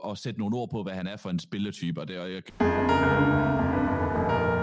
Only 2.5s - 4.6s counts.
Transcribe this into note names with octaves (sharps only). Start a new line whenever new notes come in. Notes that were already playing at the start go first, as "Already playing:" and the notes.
F2 G#4
G1
C#3 A#4
C#2
D3
D2
C3
F2
G2 B4
G1
D#2
F1
A#2 A#4